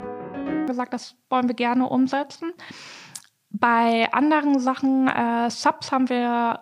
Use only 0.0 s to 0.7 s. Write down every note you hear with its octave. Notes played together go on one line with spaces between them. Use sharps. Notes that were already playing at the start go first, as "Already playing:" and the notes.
Already playing: G#2 B3
F#3
C#4
F#3 D#4